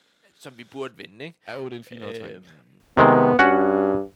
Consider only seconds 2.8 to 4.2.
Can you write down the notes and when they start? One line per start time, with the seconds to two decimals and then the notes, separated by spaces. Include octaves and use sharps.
2.97 C3 D#3 G#3 B3
3.39 G2 C#4 F#4 F#5